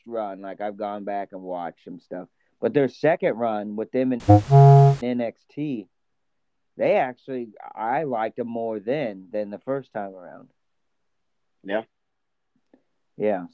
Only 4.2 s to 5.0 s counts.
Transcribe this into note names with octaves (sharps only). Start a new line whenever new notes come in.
G#2
C#3